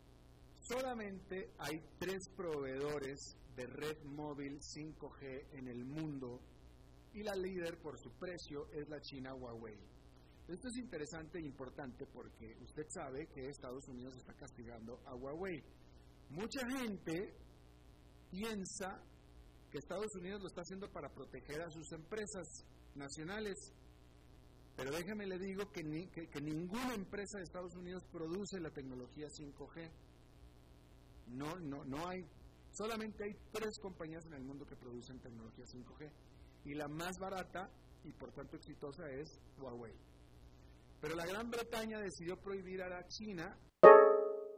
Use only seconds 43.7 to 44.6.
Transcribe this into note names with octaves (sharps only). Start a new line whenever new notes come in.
G#4 A4 C#5 D#5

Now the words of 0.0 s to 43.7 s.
solamente hay tres proveedores de red móvil 5G en el mundo y la líder por su precio es la China Huawei. Esto es interesante e importante porque usted sabe que Estados Unidos está castigando a Huawei. Mucha gente piensa que Estados Unidos lo está haciendo para proteger a sus empresas nacionales, pero déjeme le digo que, que, ninguna empresa de Estados Unidos produce la tecnología 5G. No, no, no hay. Solamente hay tres compañías en el mundo que producen tecnología 5G y la más barata y por tanto exitosa es Huawei. Pero la Gran Bretaña decidió prohibir a China